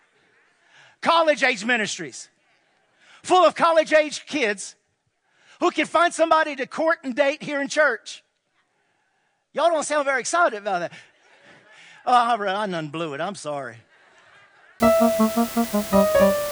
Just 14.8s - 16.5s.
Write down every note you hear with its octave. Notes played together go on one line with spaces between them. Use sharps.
A#3 E5
A#3
A3
A#3
A#3
G#3
G3 D#5
C#5
G3 D5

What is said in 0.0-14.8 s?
college age ministries, full of college age kids who can find somebody to court and date here in church. Y'all don't sound very excited about that. Oh, I, none blew it. I'm sorry.